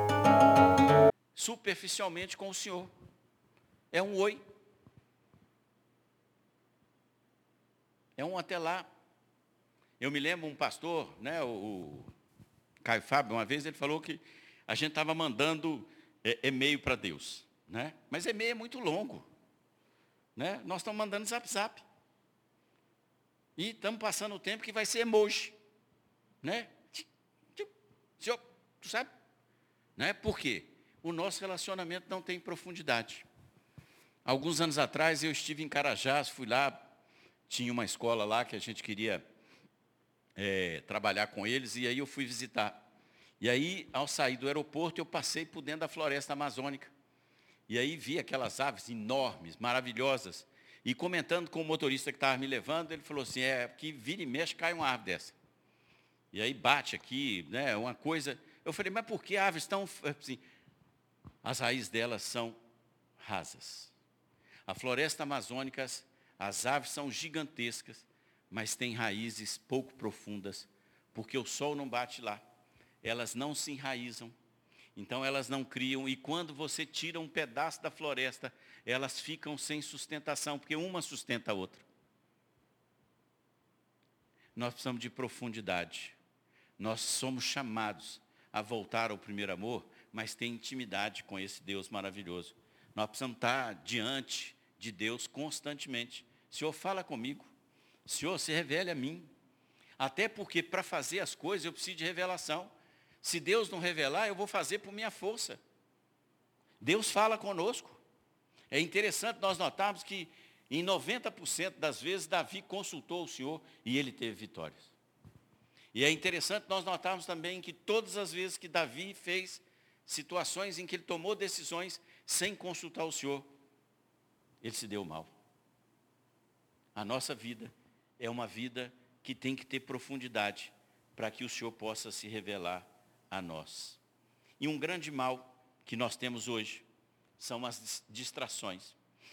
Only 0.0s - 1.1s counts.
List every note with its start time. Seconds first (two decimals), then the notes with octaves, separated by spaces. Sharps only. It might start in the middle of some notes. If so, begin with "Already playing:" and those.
Already playing: G#2 G#4
0.09 D4
0.24 E3 G#3 C#4
0.40 C#4
0.56 F#2 C#4
0.78 C#4
0.88 D3 F#3 A3